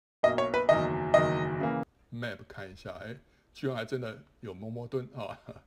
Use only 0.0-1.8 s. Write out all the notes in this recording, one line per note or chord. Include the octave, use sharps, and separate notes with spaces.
B1 B2 A#3 D#5
C#5
B4
F#1 E2 D#3 F#3 D#5
F#1 E2 D#3 F#3 D#5
C#3 E3 A#3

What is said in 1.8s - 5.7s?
Map 看一下，哎，居然还真的有摩摩墩啊，